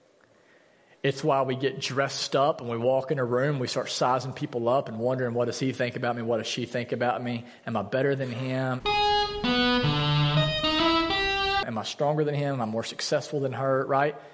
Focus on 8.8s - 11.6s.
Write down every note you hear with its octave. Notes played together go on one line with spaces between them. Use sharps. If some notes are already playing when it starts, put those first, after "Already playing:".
G#4
B3
D3
D#5
D#4
E4
G4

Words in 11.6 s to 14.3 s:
Am I stronger than him? Am I more successful than her, right?